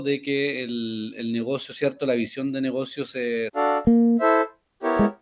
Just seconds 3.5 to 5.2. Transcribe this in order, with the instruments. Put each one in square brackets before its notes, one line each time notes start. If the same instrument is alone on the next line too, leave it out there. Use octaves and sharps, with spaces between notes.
[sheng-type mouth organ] D4 F#4 A4 D5 F5
[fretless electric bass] A#3
[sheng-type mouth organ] E4 A4 C5 E5
B3 E4 G4 A#4 C#5
[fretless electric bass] G#3